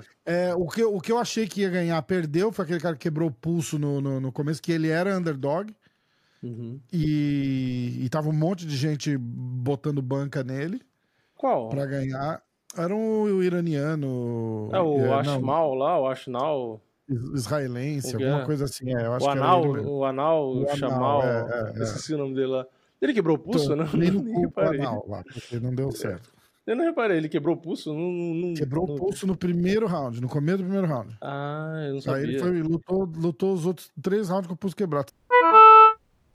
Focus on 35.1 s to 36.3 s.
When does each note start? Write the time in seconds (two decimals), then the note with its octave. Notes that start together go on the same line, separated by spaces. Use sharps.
35.32 B4
35.42 E4
35.52 A4